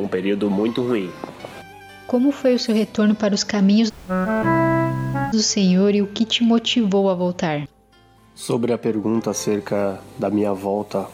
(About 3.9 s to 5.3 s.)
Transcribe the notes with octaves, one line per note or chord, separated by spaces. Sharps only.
F#3
A3
C2 E4
C#4